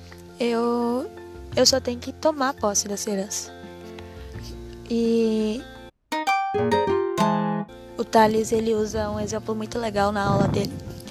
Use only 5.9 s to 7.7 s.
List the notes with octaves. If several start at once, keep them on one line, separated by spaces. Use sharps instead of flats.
D#4
G5 D6
A#2 G#4
G#4 C5 D5 A#5
F4 G4
E3 G#3 C5 A5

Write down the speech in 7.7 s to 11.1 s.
o Thales ele usa um exemplo muito legal na aula dele,